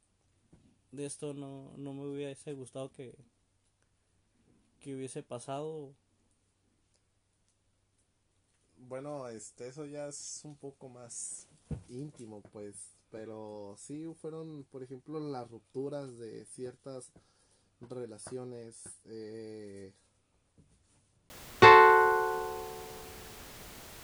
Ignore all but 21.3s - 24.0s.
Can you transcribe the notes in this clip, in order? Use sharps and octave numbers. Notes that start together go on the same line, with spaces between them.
F#4 A4 C5